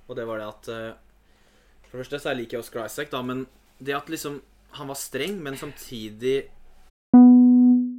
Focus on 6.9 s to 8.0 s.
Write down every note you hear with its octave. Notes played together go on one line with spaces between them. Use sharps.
B3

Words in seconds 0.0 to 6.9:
Og det var det at eh, For det første så liker jeg Oscar Isaac, da, men det at liksom Han var streng, men samtidig